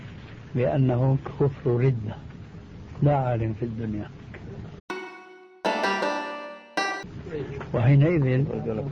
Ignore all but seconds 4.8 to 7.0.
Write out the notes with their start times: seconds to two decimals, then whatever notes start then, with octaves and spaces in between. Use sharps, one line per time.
4.90 F#4 F#5
5.65 G3 A3 A#3 D4 A4
5.83 G3 G4
6.02 D4 D5
6.77 G4 G5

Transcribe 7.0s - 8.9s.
وحينئذ